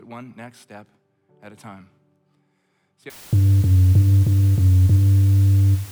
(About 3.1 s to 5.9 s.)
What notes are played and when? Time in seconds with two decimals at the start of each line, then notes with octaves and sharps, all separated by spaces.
3.33 G2
3.64 F#2
3.95 G2
4.27 G2
4.58 F#2
4.89 G2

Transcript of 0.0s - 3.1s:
one next step at a time. See,